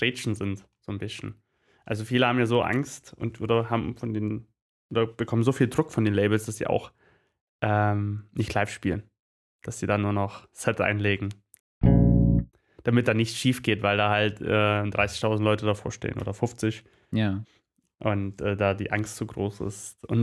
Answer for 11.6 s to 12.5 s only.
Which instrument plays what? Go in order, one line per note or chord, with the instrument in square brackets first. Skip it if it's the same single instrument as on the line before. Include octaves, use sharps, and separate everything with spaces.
[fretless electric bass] A#1 C#3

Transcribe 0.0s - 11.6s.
Rädchen sind, so ein bisschen. Also viele haben ja so Angst und oder haben von den oder bekommen so viel Druck von den Labels, dass sie auch ähm, nicht live spielen. Dass sie dann nur noch Set einlegen,